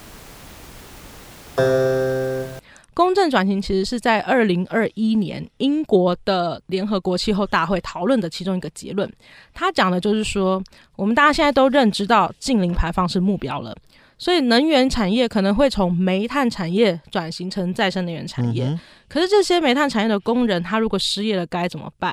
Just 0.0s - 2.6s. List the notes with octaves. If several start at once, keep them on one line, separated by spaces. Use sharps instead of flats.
C3